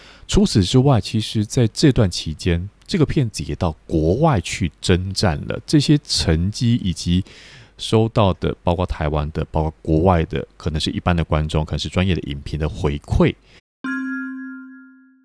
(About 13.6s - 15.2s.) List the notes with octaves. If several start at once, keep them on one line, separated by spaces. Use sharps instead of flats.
C4 F6 G#6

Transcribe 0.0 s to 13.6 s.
除此之外，其实在这段期间，这个片子也到国外去征战了，这些成绩以及。收到的包括台湾的，包括国外的，可能是一般的观众，可能是专业的影评的回馈，